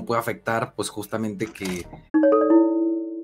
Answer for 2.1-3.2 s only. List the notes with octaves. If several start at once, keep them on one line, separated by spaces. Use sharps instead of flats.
D#4
C#5
A4
D5
E4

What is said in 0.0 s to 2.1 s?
puede afectar, pues justamente que